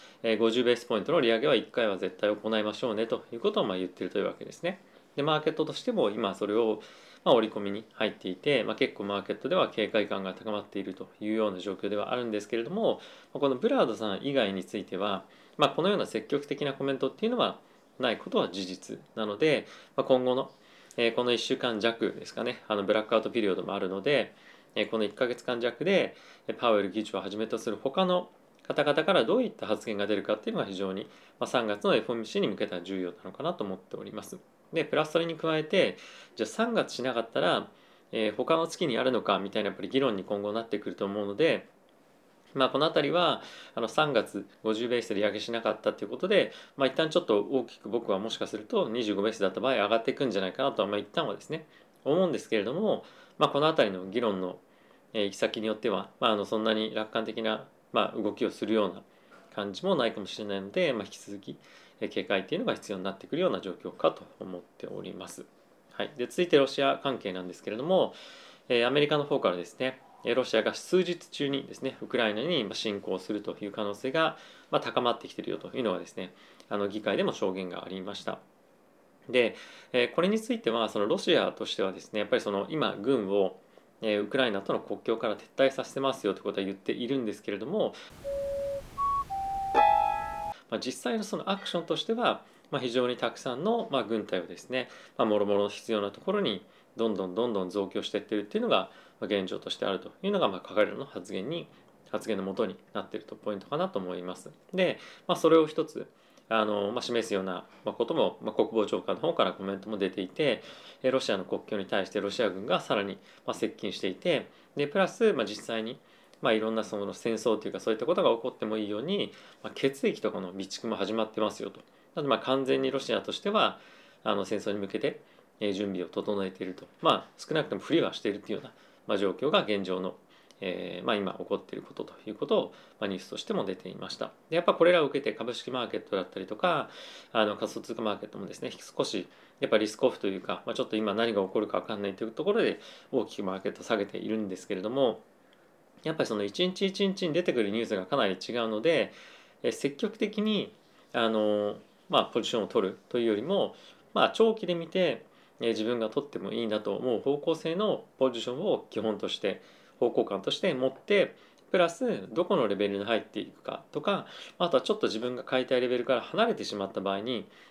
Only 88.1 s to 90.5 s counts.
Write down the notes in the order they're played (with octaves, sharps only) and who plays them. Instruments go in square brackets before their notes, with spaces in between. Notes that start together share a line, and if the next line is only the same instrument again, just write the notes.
[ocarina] C#5
C#6
G5
[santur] E5 G#5 A5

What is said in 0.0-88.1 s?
50ベースポイントの利上げは1回は絶対行いましょうねということをま言ってるというわけですね。で、マーケットとしても今それをま織り込みに入っていて、まあ、結構マーケットでは警戒感が高まっているというような状況ではあるんですけれども、このブラードさん以外については、まあ、このような積極的なコメントっていうのはないことは事実なので、まあ、今後の、えー、この1週間弱ですかね、あのブラックアウトピリオドもあるので、この1ヶ月間弱で パウエル議長をはじめとする他の方々からどういった発言が出るかっていうのが非常に、ま、3月の FOMC に向けては重要なのかなと思っております。で、プラスそれに加えて、じゃあ3月しなかったら、えー、他の月にあるのかみたいなやっぱり議論に今後なってくると思うので、まあ、この辺りは あの3月50ベースで利上げしなかったということで、まあ、一旦ちょっと大きく僕はもしかすると25ベースだった場合上がっていくんじゃないかなと、まあ、一旦はですね 思うんですけれども、まあ、この辺りの議論の行き先によっては、まあ、あのそんなに楽観的な、まあ、動きをするような感じもないかもしれないので、まあ、引き続き警戒っていうのが必要になってくるような状況かと思っております。はい、で続いてロシア関係なんですけれども、えアメリカの方からですねロシアが数日中にですねウクライナに侵攻するという可能性が高まってきているよというのはですねあの議会でも証言がありました。で、えこれについてはそのロシアとしてはですねやっぱりその今軍をえウクライナとの国境から撤退させてますよということは言っているんですけれども、